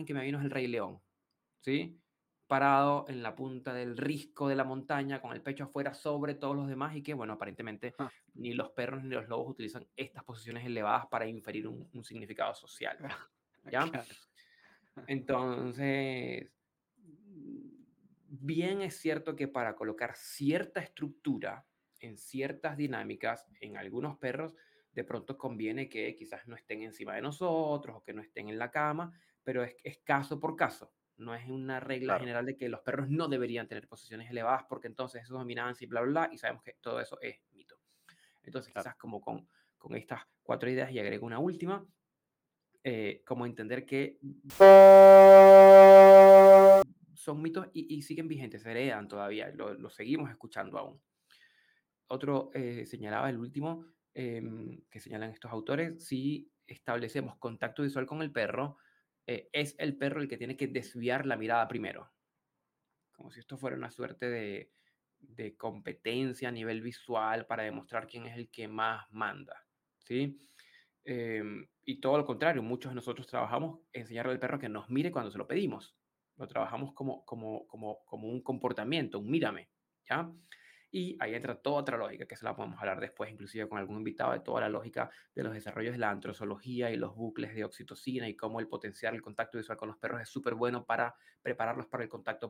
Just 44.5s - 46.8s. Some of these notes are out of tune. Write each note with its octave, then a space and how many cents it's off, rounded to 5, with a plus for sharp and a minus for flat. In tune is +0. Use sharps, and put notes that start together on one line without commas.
G3 -20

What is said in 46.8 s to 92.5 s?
son mitos y, siguen vigentes, se heredan todavía, lo, seguimos escuchando aún. Otro eh, señalaba, el último, em, que señalan estos autores, si establecemos contacto visual con el perro, eh, es el perro el que tiene que desviar la mirada primero. Como si esto fuera una suerte de, de competencia a nivel visual para demostrar quién es el que más manda. ¿sí? Em, y todo lo contrario, muchos de nosotros trabajamos enseñarle al perro que nos mire cuando se lo pedimos. Lo trabajamos como, como, como, como un comportamiento, un mírame, ¿ya? Y ahí entra toda otra lógica, que se la podemos hablar después, inclusive con algún invitado, de toda la lógica de los desarrollos de la antrozoología y los bucles de oxitocina y cómo el potenciar el contacto visual con los perros es súper bueno para prepararlos para el contacto